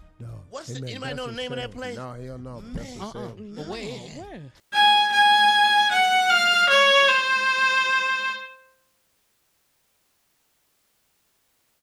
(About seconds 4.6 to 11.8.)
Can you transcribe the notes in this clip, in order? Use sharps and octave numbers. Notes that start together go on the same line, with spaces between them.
G#5
G#5
F#5
F5
C#5
C5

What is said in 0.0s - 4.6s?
No. What's Hey, the, anybody know the a name of that place? No, hell no. Man. sandwich. Uh-uh. But where is it? Where?